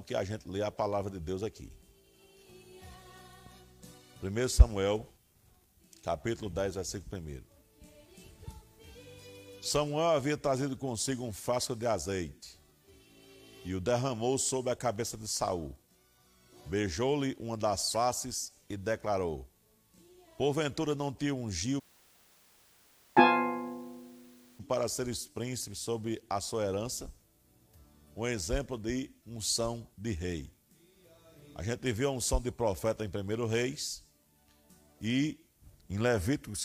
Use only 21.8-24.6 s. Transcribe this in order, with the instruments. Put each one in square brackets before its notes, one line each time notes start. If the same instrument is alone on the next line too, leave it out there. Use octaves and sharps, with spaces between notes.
[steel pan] B3 F4 G#5 A5